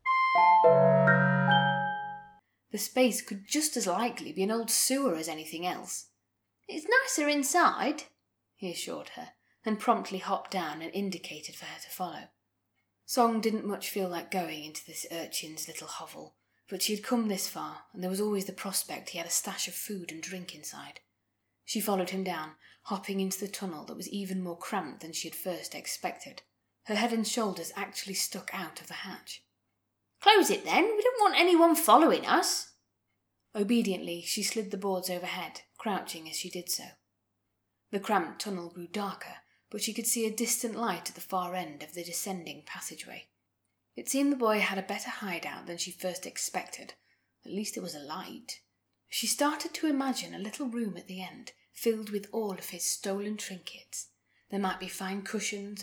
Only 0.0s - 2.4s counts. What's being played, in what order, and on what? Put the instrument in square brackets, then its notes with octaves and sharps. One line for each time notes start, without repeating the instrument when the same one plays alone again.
[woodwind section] C6
[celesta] F5 A5
[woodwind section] C#3 F#3 [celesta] B4 E5
[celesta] F6 G6 A#6
G#5 G6 G7